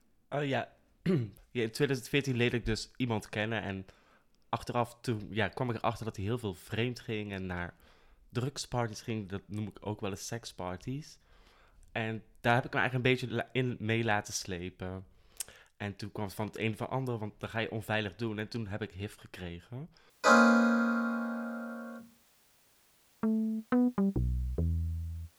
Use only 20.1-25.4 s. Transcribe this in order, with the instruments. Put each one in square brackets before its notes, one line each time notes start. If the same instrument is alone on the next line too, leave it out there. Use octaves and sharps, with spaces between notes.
[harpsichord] A#3 C4 C#4 D#4 B4
[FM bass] A3
B3
G3
B1
E2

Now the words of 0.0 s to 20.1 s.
Oh ja. ja, in 2014 leerde ik dus iemand kennen en achteraf toen ja, kwam ik erachter dat hij heel veel vreemd ging en naar drugsparties ging. Dat noem ik ook wel eens seksparties. En daar heb ik me eigenlijk een beetje in mee laten slepen. En toen kwam het van het een van het ander, want dan ga je onveilig doen. En toen heb ik HIV gekregen.